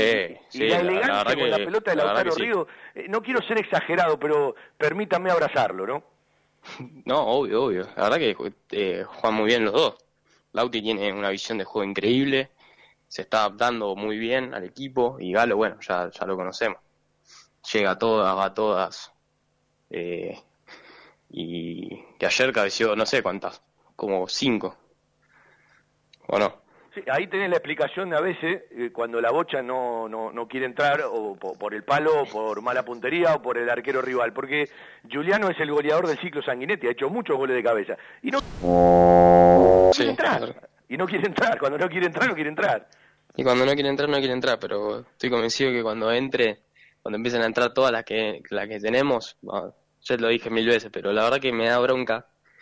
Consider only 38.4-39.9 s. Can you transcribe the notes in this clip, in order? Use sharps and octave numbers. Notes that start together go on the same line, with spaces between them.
F2
F#2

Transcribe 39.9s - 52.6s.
Sí, quiere entrar, claro. y no quiere entrar, cuando no quiere entrar no quiere entrar. Y cuando no quiere entrar, no quiere entrar, pero estoy convencido que cuando entre, cuando empiecen a entrar todas las que, las que tenemos, ya lo dije mil veces, pero la verdad que me da bronca